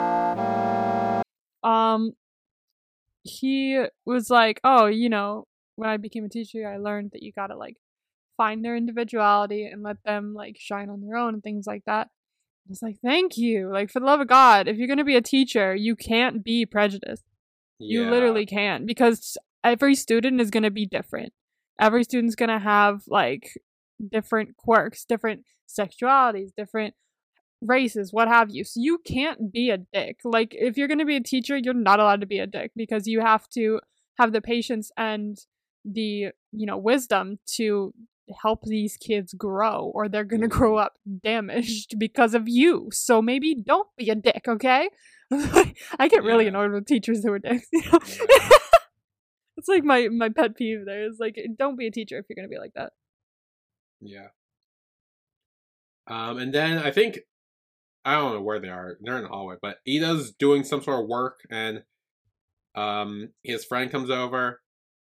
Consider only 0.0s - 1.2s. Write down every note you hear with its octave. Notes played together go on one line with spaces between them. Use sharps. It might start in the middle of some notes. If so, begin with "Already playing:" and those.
Already playing: F3 A#3 D4
A2 G3 A#3